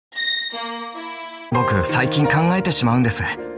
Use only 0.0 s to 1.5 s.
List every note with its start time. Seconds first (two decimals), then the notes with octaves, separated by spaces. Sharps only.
0.16 A#6
0.55 A#3
0.95 E4